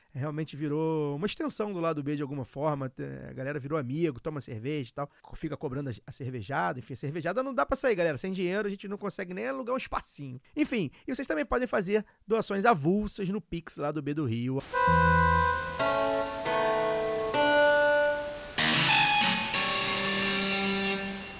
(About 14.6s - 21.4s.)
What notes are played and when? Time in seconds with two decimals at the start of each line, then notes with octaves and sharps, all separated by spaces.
14.73 B4 C5
14.87 E2
15.79 A3 C#4
16.45 D#3 A3 B3
17.34 D4
18.59 D#2
18.74 C#3 E3
18.89 G#5 A5
19.05 G#5
19.21 F#3 A3
19.54 G3 C#5